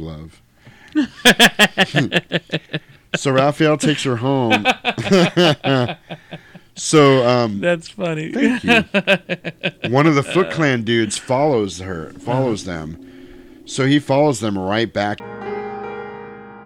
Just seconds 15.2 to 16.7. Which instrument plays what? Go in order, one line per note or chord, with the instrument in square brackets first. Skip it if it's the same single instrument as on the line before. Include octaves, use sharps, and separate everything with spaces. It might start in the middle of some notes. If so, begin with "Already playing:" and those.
Already playing: [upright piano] C2 A#2 G#3 A#4
G4
G#4
A#4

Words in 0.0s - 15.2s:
love. so Raphael takes her home. so um, That's funny. Thank you. One of the Foot Clan dudes follows her, follows them. So he follows them right back